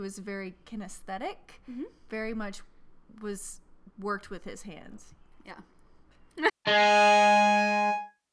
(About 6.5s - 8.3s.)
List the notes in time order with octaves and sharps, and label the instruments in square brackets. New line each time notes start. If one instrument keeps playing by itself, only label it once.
[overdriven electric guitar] G#3 [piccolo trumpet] G#5